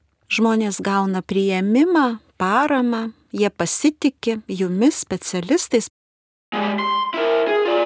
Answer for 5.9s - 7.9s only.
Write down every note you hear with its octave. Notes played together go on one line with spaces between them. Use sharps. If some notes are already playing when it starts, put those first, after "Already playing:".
G3 G#3
C6
E4 A#4
G#4
F4 D5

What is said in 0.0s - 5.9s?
Žmonės gauna prieimimą, paramą, jie pasitikė jumis, specialistais,